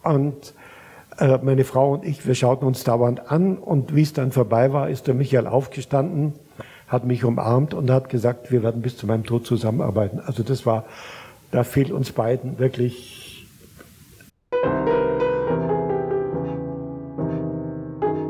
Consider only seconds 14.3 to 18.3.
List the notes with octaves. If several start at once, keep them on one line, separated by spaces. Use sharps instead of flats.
B4
C2 C3 D#3 C5
A#4
B4
B4
E2 C3 E3 A#4
G#4
G4
G4
E2 C#3 E3
E2 C3 D#3
F#2 D#3 G#4